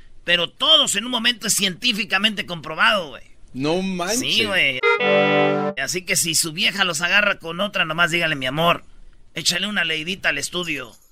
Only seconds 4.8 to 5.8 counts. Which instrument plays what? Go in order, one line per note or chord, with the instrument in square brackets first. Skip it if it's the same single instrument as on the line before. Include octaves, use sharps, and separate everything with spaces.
[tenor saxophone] G#4 [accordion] A#4
[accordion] D3 G3 [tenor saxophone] B3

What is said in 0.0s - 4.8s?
Pero todos en un momento es científicamente comprobado, güey. No manches. Sí, güey.